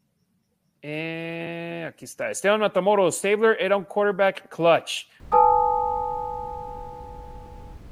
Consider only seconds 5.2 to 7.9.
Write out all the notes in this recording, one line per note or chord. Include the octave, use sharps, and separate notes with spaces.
B4 G#5 A5 D#6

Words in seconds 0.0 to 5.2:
Eh, aquí está. Esteban Matamoros, Stabler era un quarterback clutch.